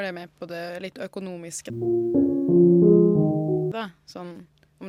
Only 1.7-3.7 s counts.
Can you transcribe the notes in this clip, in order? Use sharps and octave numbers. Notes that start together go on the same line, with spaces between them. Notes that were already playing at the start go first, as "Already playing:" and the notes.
Already playing: A#2
F4
C#4
F3
G#3
D#3
F#4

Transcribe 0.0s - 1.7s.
det med på det litt økonomiske,